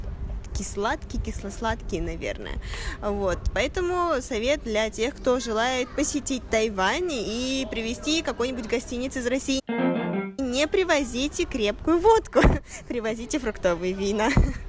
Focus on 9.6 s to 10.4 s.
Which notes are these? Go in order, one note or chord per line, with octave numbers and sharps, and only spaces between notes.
A#3
F2 C4
F2 A#3
G3